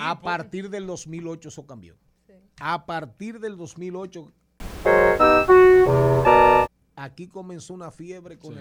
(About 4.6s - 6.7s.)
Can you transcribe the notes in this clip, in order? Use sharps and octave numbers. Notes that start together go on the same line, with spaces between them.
F#3 G#3 A#4 C5 C#5
B3 D#4 G4 E6
F#4
E2 C3
B2 A#4 D5 A5 A#5